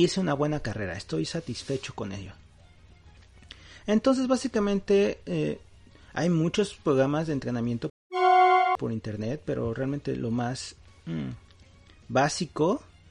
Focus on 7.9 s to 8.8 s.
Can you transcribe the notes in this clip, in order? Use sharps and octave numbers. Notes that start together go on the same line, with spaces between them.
F#4 F5 C6 C#6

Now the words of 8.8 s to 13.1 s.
por internet, pero realmente lo más mmm, básico